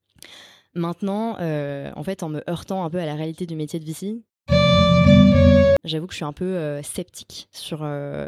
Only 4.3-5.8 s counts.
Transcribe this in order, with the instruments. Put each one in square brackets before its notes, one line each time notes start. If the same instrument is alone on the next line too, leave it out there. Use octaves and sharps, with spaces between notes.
[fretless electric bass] E2 C3 F3 A3 [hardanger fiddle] D5
[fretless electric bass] E2 C3 F3 A3
[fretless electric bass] F2 D3 G3 B3 [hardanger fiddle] D5
[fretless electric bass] F2 D3 G3 B3 [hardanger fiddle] C#5